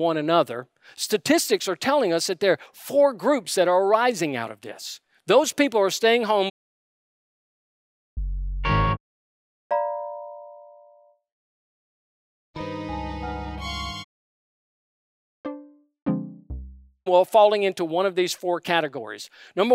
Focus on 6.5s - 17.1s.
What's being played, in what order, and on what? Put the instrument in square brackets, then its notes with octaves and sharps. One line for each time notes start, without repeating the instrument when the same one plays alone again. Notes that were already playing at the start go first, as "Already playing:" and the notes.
[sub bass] F#1
[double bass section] G#1 D#3 [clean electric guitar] A#4 C#5
[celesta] D5 F5 A#5 B5
[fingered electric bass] G2 D#3 [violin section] D#4 B4 [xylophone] C5 B5
[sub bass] C#2 [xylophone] G#5 A5
[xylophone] F#5 G#5 F6
[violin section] F5 C6 C#6
[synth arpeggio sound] D4 C5
D3 F3 G#3 C4 D4
C2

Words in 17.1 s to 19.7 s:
while falling into one of these four categories. Number